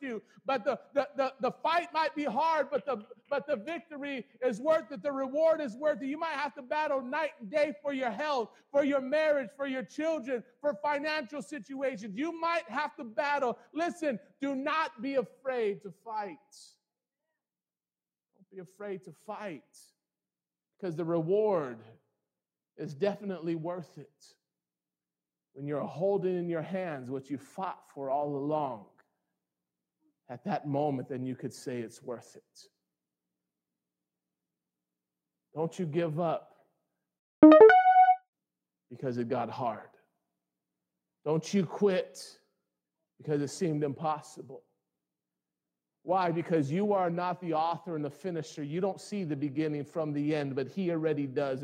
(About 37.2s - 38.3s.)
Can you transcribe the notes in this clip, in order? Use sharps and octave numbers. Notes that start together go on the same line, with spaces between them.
D#4
D#5
A4
F#5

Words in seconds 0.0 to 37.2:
you. But the, the, the, the fight might be hard, but the, but the victory is worth it. The reward is worth it. You might have to battle night and day for your health, for your marriage, for your children, for financial situations. You might have to battle. Listen, do not be afraid to fight. Don't be afraid to fight because the reward is definitely worth it. When you're holding in your hands what you fought for all along, at that moment, then you could say it's worth it. Don't you give up